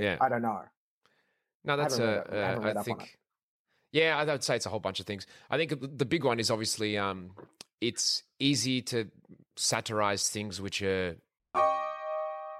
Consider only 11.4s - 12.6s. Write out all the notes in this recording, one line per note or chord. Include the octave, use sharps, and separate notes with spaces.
D#5 G5 C#6 D6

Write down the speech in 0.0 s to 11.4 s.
Yeah. I don't know. No, that's haven't up- uh, read I think. Yeah, I would say it's a whole bunch of things. I think the the big one is obviously um, it's easy to satirize things which are